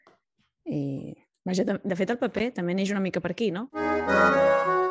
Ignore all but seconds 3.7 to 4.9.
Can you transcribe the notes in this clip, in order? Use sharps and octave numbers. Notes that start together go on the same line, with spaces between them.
E2 D#4 G#4
F2 G3 C#4 B4 D#5 D#6
E3 C#5
F#4